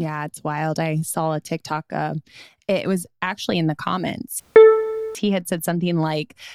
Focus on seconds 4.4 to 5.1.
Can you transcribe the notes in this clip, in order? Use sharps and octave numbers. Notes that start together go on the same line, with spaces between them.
A4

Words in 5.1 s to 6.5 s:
He had said something like,